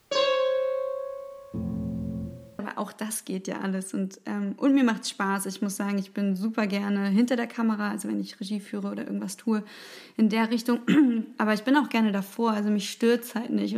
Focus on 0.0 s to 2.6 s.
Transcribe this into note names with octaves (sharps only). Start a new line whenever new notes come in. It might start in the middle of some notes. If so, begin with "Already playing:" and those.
C5 C#5
E1 F2 A2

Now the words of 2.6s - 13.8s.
Aber auch das geht ja alles. Und, ähm, und mir macht Spaß. Ich muss sagen, ich bin super gerne hinter der Kamera, also wenn ich Regie führe oder irgendwas tue in der Richtung. Aber ich bin auch gerne davor. Also mich stört halt nicht.